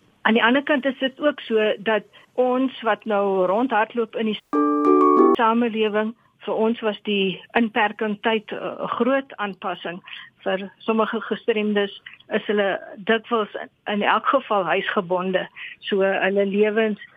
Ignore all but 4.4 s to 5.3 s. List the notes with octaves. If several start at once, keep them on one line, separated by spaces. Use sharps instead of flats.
D4 A4 D6
D4 F#4 A4 D6
C#6
B3 E4 G4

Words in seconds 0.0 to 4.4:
Aan die ander kant is dit ook so dat ons wat nou rondhardloop in die